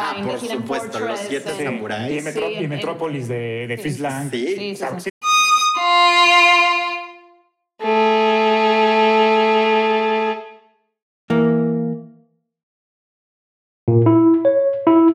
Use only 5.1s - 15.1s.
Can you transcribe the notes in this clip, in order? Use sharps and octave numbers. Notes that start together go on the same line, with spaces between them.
D#6
F4
A3 G#4
E3 A#3
A#2
E4
C#5
E4